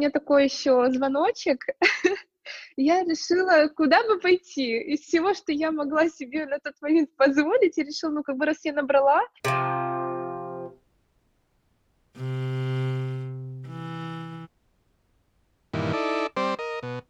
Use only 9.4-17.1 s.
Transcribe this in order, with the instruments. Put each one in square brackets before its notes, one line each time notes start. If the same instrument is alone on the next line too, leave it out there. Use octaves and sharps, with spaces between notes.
[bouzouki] C3 F3
[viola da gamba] C3
E3
[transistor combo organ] G2 A#2 D#3 E3
D#4 E4 A4 D5
G3 C4 C5 D5
A#4 D#5
B2